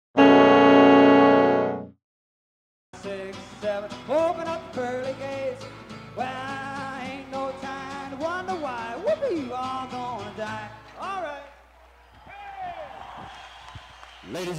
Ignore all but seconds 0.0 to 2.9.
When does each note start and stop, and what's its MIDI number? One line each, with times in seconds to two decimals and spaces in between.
0.16 1.87 42
0.16 1.87 47
0.16 1.87 56
0.16 1.87 57
0.16 1.87 61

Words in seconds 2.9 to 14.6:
six, seven. Open up the pearly gates. Well, ain't no time to wonder why. Whoopee, you all gonna die. All right. Ladies